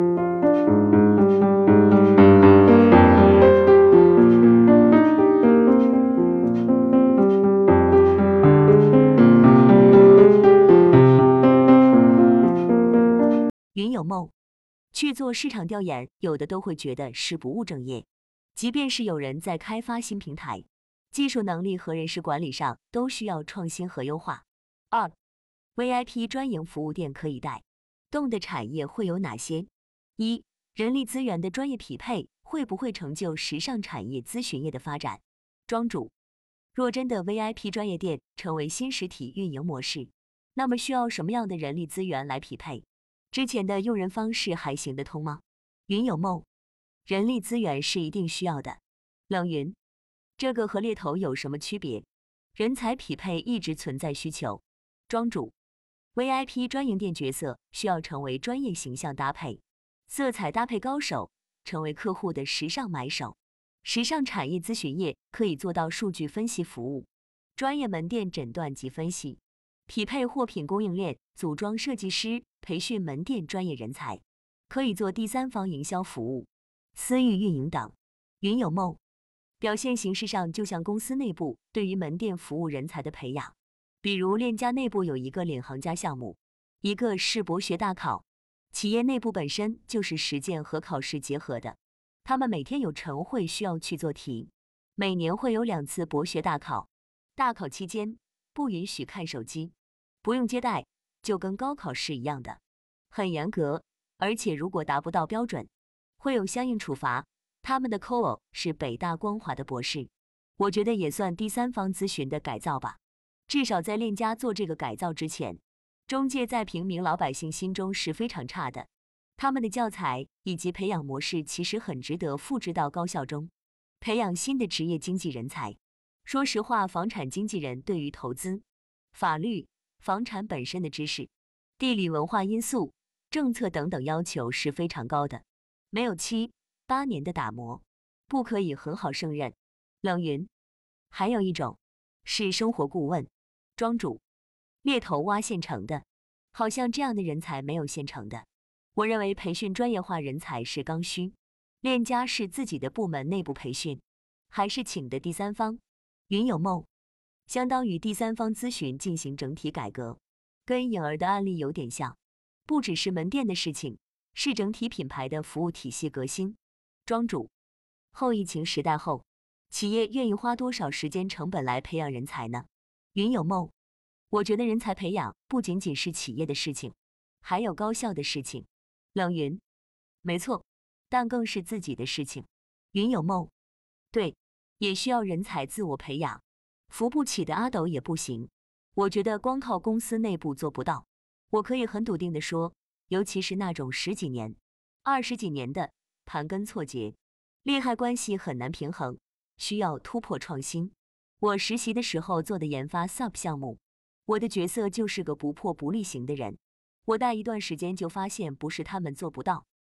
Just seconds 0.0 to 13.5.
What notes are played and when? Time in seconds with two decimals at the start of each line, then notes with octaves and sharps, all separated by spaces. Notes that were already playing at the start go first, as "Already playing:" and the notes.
Already playing: F3
0.17 F4
0.42 D4
0.67 G#2
0.93 G#2
1.18 G3
1.41 G3
1.67 G#2
1.91 G3
2.18 G2
2.43 G2
2.68 A#3
2.92 F2
3.17 G3
3.42 C5
3.67 G4
3.92 F3
4.17 A#2
4.43 A#2
4.67 D4
4.92 D#4
5.18 G4
5.43 A#3
5.67 C4
5.93 C4
6.17 F3
6.43 A#2
6.68 C4
6.93 C4
7.17 G3
7.43 G3
7.68 F2
7.92 G4
8.18 G3
8.43 D3
8.68 G#3
8.93 C4
9.18 A#2
9.44 C3
9.69 G3
9.93 G3
10.18 G#3
10.44 G4
10.69 F3
10.93 C3
11.19 C3
11.43 C4
11.68 C4
11.93 A#2
12.18 F4
12.43 F3
12.69 A#3
12.93 A#3
13.19 D4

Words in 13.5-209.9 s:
云有梦，去做市场调研，有的都会觉得是不务正业。即便是有人在开发新平台，技术能力和人事管理上都需要创新和优化。二，VIP 专营服务店可以带 动的产业会有哪些？一，人力资源的专业匹配。会不会成就时尚产业咨询业的发展？庄主，若真的 VIP 专业店成为新实体运营模式，那么需要什么样的人力资源来匹配？之前的用人方式还行得通吗？云有梦，人力资源是一定需要的。冷云，这个和猎头有什么区别？人才匹配一直存在需求。庄主，VIP 专营店角色需要成为专业形象搭配、色彩搭配高手。成为客户的时尚买手，时尚产业咨询业可以做到数据分析服务、专业门店诊断及分析、匹配货品供应链、组装设计师、培训门店专业人才，可以做第三方营销服务、私域运营等。云有梦，表现形式上就像公司内部对于门店服务人才的培养，比如链家内部有一个领航家项目，一个是博学大考。企业内部本身就是实践和考试结合的，他们每天有晨会需要去做题，每年会有两次博学大考。大考期间不允许看手机，不用接待，就跟高考是一样的，很严格。而且如果达不到标准，会有相应处罚。他们的 co 是北大光华的博士，我觉得也算第三方咨询的改造吧，至少在链家做这个改造之前。中介在平民老百姓心中是非常差的，他们的教材以及培养模式其实很值得复制到高校中，培养新的职业经纪人才。说实话，房产经纪人对于投资、法律、房产本身的知识、地理文化因素、政策等等要求是非常高的，没有七八年的打磨，不可以很好胜任。冷云，还有一种是生活顾问，庄主。猎头挖现成的，好像这样的人才没有现成的。我认为培训专业化人才是刚需。链家是自己的部门内部培训，还是请的第三方？云有梦，相当于第三方咨询进行整体改革，跟颖儿的案例有点像，不只是门店的事情，是整体品牌的服务体系革新。庄主，后疫情时代后，企业愿意花多少时间成本来培养人才呢？云有梦。我觉得人才培养不仅仅是企业的事情，还有高校的事情。冷云，没错，但更是自己的事情。云有梦，对，也需要人才自我培养。扶不起的阿斗也不行。我觉得光靠公司内部做不到。我可以很笃定的说，尤其是那种十几年、二十几年的，盘根错节，利害关系很难平衡，需要突破创新。我实习的时候做的研发 SUP 项目。我的角色就是个不破不立型的人，我带一段时间就发现不是他们做不到，